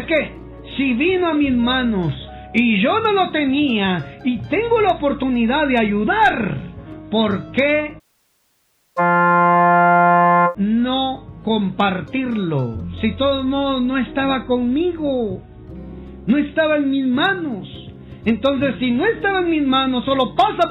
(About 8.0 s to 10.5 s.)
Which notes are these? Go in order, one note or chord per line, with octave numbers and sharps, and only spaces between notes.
F3 F4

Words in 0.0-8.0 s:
que si vino a mis manos y yo no lo tenía y tengo la oportunidad de ayudar, ¿por qué